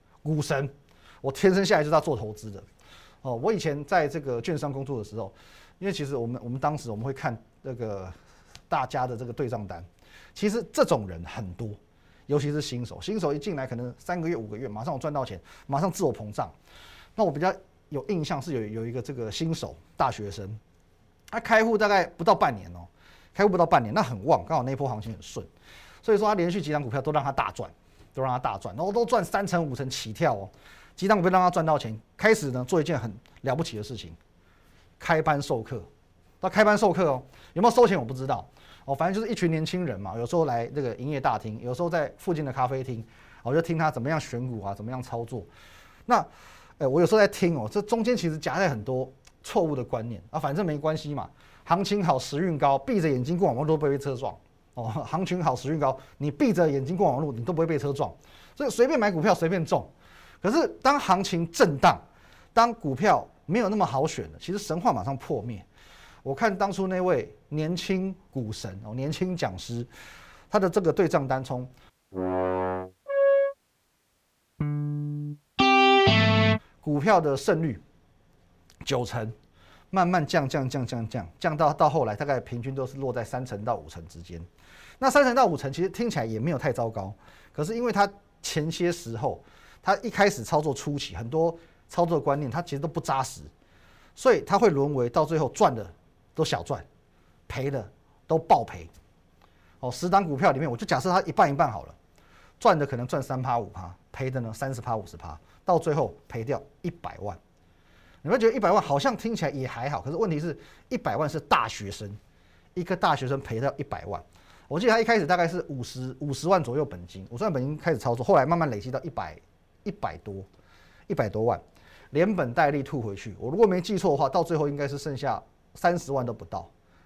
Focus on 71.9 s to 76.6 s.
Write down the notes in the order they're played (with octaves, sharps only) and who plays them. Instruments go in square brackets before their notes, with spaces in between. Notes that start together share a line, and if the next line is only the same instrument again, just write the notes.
[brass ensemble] F#2
C#5
[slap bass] D3
[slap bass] C4 [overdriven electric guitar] G4
[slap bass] G#2 F3 B3 [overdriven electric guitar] A3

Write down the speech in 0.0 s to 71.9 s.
股神，我天生下来就是要做投资的。哦，我以前在这个券商工作的时候，因为其实我们我们当时我们会看那个大家的这个对账单，其实这种人很多。尤其是新手，新手一进来可能三个月、五个月，马上我赚到钱，马上自我膨胀。那我比较有印象是有有一个这个新手大学生，他开户大概不到半年哦，开户不到半年，那很旺，刚好那波行情很顺，所以说他连续几张股票都让他大赚，都让他大赚，然后都赚三成、五成起跳哦，鸡蛋股票让他赚到钱，开始呢做一件很了不起的事情，开班授课。到开班授课哦，有没有收钱我不知道。哦，反正就是一群年轻人嘛，有时候来这个营业大厅，有时候在附近的咖啡厅，我就听他怎么样选股啊，怎么样操作。那，哎，我有时候在听哦，这中间其实夹带很多错误的观念啊，反正没关系嘛，行情好时运高，闭着眼睛过马路都不会被车撞哦。行情好时运高，你闭着眼睛过马路你都不会被车撞，所以随便买股票随便中。可是当行情震荡，当股票没有那么好选了，其实神话马上破灭。我看当初那位年轻股神哦，年轻讲师，他的这个对账单从